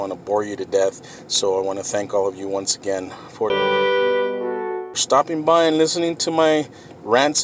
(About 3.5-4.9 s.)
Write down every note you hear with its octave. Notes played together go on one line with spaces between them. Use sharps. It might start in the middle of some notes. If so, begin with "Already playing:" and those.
Already playing: F#2 D3 G3 G4 B4
B2 G3
F#4 A4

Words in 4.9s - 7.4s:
stopping by and listening to my rants